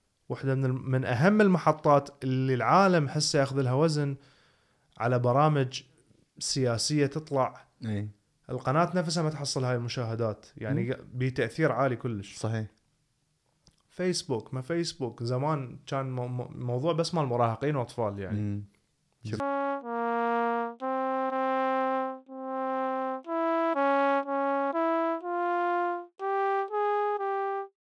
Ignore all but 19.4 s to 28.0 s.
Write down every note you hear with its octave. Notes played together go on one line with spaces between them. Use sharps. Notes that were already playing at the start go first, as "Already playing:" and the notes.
Already playing: C#4
A#3
C4
C4
C4
E4
C#4
C#4
E4
F4
G4
G#4
G4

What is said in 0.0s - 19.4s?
واحدة من من أهم المحطات اللي العالم حسه ياخذ لها وزن على برامج سياسية تطلع اي القناة نفسها ما تحصل هاي المشاهدات يعني بتأثير عالي كلش صحيح فيسبوك ما فيسبوك زمان كان مو- مو- موضوع بس مال مراهقين وأطفال يعني. شوف.